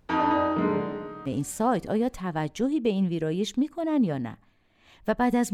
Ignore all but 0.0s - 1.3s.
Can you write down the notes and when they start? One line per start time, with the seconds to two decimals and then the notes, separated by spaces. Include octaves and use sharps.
0.09 F2 D#4
0.19 D4
0.31 D#4
0.56 D3 G#3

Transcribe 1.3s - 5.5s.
این سایت آیا توجهی به این ویرایش می‌کنن یا نه. و بعد از